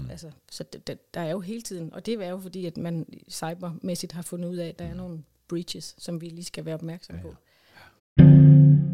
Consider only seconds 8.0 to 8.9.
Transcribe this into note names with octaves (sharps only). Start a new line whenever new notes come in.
D3 F3 C4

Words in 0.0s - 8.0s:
Mm. Altså, så det, der er jo hele tiden, og det er jo fordi, at man cybermæssigt har fundet ud af, at der er nogle breaches, som vi lige skal være opmærksom på.